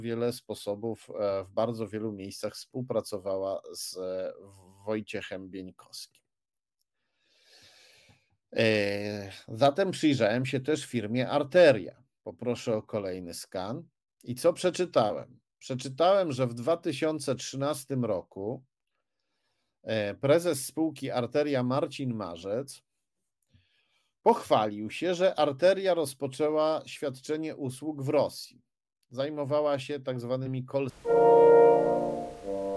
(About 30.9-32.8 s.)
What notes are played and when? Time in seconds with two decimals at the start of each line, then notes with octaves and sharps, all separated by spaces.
31.06 D#2 D3 F3 A#3 A#4
32.46 G2